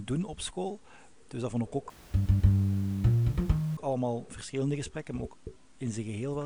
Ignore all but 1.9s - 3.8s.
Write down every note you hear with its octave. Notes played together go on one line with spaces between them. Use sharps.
G2
G2
G2
A#2
D3
F3
D#3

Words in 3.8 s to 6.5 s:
allemaal verschillende gesprekken, maar ook in zijn geheel wel